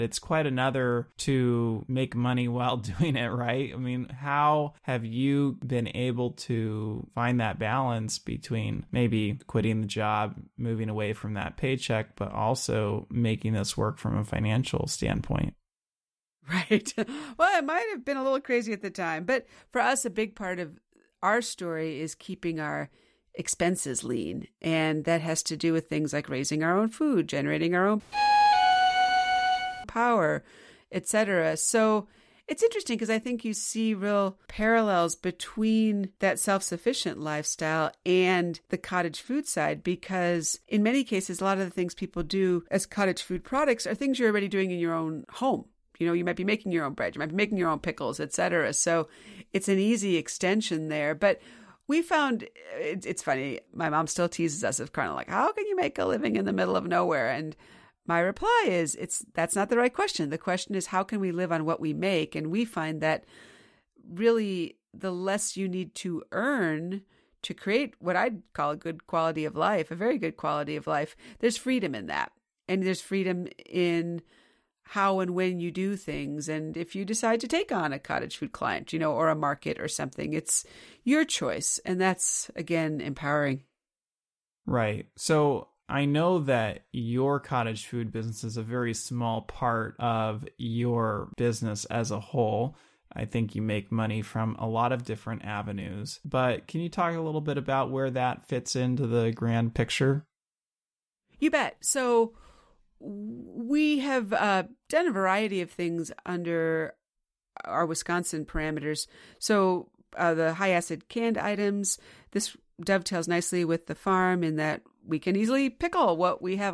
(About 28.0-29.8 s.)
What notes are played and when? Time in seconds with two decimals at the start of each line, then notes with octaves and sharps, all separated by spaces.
28.14 G#5
28.53 F#5